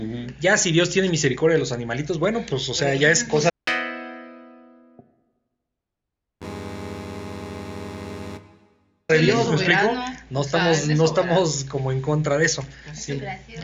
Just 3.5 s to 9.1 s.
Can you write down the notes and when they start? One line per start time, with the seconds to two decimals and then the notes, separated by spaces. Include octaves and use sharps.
3.67 B3 E4 C5 D#5 F#5
6.41 E2 G2 G#3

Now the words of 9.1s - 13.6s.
de Él es Dios, ¿me explico? No estamos, no estamos como en contra de eso. Es Sí, su creación.